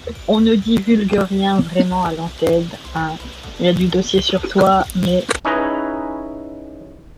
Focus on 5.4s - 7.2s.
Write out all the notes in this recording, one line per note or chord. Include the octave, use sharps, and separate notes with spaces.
C#4 D#4 E4 G#4 B4 D#5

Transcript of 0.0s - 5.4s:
On ne divulgue rien vraiment à l'antenne. hein. Il y a du dossier sur toi, mais